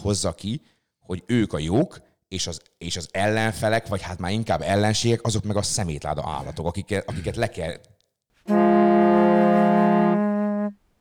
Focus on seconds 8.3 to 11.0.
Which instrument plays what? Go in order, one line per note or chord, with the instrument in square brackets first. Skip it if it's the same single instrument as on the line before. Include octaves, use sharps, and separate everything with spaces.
[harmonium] F3 [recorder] G#3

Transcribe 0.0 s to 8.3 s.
hozza ki, hogy ők a jók, és az, és az ellenfelek, vagy hát már inkább ellenségek, azok meg a szemétláda állatok, akiket, akiket le kell